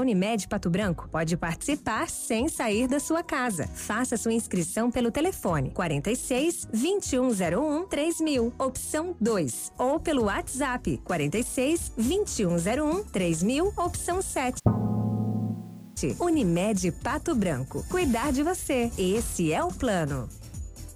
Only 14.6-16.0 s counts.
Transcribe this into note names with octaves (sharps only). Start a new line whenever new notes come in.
A2 F3 G#3 B3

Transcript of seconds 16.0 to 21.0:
Unimed Pato Branco. Cuidar de você. Esse é o plano.